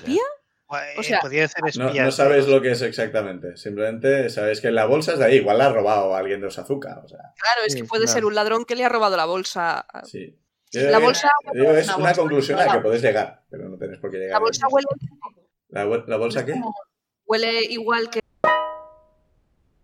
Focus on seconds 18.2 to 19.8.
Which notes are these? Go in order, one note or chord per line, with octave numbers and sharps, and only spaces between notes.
D#5 B5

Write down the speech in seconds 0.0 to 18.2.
espía? O sea, podría ser No, espía. no sabéis lo que es exactamente. Simplemente sabéis que la bolsa es de ahí. Igual la ha robado alguien de Osazuka. O sea, Claro, es que puede ser un ladrón que le ha robado la bolsa. sí. La bolsa, Digo, es una una bolsa, conclusión no a la que podéis llegar, pero no tenéis por qué llegar. la bolsa huele, ¿La, la bolsa qué? huele igual que